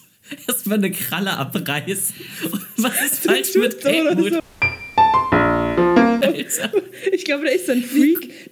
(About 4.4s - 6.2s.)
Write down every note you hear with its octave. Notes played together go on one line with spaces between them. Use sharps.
D7
A5
C6
A#1
F3
A#3